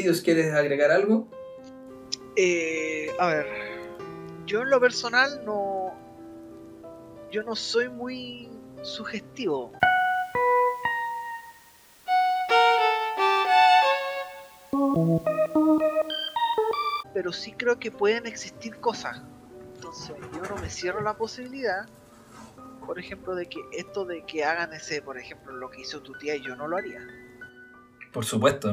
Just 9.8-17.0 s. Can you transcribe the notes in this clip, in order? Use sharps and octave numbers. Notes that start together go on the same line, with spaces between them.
F#5
B4
A#5
F#5
A#4 F#5
A4
G4 A5
F#5 A5
C#5
C#4
E3
D#5
D#4
D#5
G6
A#5
A4
D6